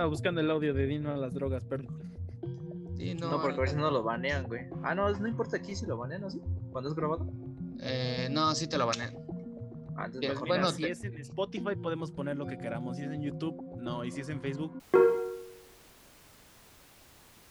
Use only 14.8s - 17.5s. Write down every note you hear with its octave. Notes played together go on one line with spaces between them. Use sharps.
F#4 A#4